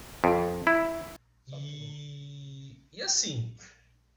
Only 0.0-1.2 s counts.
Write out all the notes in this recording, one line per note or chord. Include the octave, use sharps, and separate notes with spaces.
F2
E4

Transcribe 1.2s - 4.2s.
E. E assim.